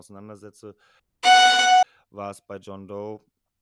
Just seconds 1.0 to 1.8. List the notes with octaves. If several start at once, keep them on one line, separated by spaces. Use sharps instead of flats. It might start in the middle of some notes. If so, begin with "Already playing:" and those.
F#5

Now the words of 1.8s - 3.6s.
war es bei John Doe